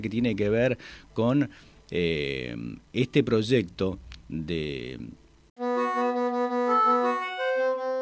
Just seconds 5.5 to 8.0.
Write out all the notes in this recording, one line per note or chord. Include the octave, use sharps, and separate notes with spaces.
B3
F#4
B3
B3
B3
B3
A4
B3
F#4
F#5
C5
C4
C4